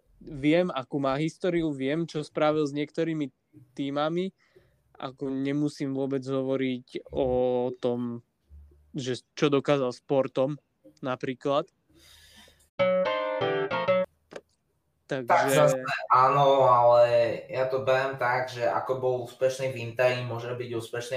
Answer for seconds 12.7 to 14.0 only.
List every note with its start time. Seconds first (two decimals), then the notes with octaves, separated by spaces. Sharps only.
12.79 F#3
13.05 D4 D#4 C5
13.41 D3 E3 G4
13.71 F3 A3 A#4
13.88 F#3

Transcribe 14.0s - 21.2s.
Takže... Tak zase áno, ale ja to beriem tak, že ako bol úspešný v Interi, môže byť úspešný